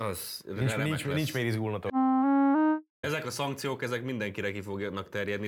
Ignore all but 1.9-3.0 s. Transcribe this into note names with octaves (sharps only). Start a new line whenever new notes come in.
C4
C#4
D#4